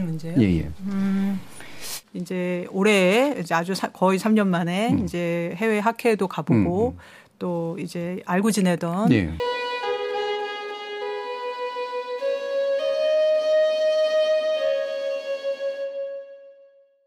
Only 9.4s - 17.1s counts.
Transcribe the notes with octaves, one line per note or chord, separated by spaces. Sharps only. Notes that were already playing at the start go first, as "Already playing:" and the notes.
Already playing: B4
G#4
G#4
G#4
G#4
B4
C#5
D#5
D#5
C#5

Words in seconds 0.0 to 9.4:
문제요? 예, 예. 음, 이제 올해 이제 아주 사- 거의 3년 만에 음. 이제 해외 학회도 가보고 음, 또 이제 알고 지내던 예.